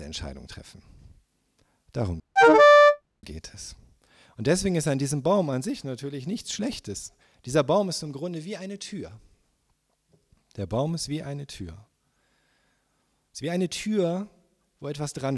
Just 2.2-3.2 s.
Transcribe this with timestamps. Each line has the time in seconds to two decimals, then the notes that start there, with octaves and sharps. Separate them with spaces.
2.37 G5
2.42 A#4
2.48 D#4
2.53 A4
2.59 D5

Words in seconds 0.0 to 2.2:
Entscheidung treffen? Darum